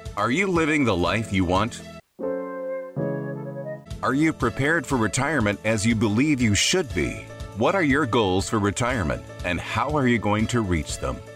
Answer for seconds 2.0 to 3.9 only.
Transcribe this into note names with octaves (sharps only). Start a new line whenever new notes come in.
F#3 C#4 F#4 A4 C5
C#3 E3 G#3 C#5
A4
C#5
C#5
D#5